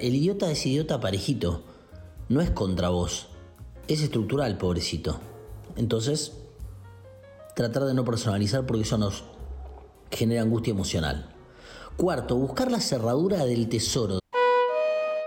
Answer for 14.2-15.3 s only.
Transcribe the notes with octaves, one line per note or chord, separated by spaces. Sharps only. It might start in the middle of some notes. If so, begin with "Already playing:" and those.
B4
D#5